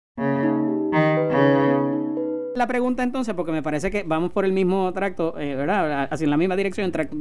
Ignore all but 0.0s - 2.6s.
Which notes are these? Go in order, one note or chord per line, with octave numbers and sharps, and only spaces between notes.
C#3 A#3
D#4
G4
D#3 D#4
B4
C#3
D#4
B3
D#4
B4